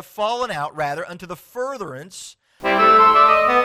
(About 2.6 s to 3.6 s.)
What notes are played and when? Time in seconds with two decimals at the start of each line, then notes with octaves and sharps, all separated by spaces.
2.64 G3 C4 E4
2.79 A3 E6
2.99 A4 C6 E6
3.15 A3 D5 E5
3.28 D#5
3.48 B3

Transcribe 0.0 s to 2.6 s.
fallen out rather unto the furtherance